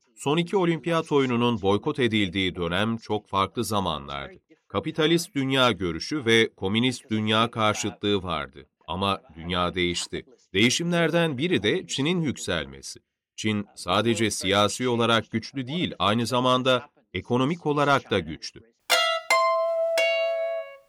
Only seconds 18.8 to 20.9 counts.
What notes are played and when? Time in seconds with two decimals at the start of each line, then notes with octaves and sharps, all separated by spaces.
18.90 E5 F5 D6
19.30 E5 C6
19.98 C#5